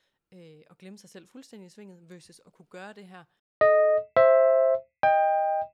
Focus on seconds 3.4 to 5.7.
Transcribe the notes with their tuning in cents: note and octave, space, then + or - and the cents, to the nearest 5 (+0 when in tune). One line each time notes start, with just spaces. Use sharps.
A4 -35 D#5 -5
C5 +15 E5 +0
D#5 +0 G5 +20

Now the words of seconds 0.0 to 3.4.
øh, og glemme sig selv fuldstændig i svinget, versus at kunne gøre det her,